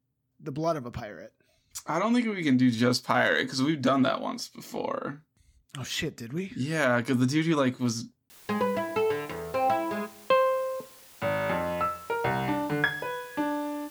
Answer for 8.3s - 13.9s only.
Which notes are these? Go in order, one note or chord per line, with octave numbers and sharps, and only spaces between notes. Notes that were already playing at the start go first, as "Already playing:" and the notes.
G#3
B4
E4
A4
D3
E2
C4
E4
G#3
C5
G#1
F2
E6
A#4
C2
D4
D3
G#6
B4
D4